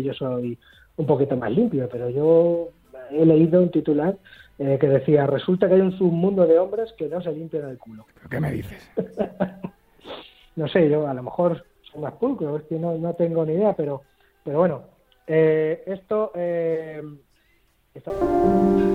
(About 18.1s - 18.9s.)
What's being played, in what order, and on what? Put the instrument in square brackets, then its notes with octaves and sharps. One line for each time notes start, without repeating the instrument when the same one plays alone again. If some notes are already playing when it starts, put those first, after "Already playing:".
Already playing: [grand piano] G4 D5
[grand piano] D4 [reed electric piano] F4
[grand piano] G3
D4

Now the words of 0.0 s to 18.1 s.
yo soy un poquito más limpio, pero yo he leído un titular eh, que decía, resulta que hay un submundo de hombres que no se limpian el culo. ¿Pero ¿Qué me dices? no sé, yo a lo mejor soy más pulcro, es que no, no tengo ni idea, pero, pero bueno, eh, esto, eh, esto